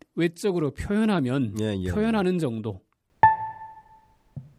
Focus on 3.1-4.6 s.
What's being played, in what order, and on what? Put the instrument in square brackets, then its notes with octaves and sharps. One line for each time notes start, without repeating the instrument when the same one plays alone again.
[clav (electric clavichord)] A5